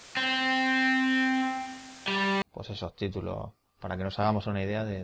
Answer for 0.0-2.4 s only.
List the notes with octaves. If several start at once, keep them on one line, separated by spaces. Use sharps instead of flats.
C4
G3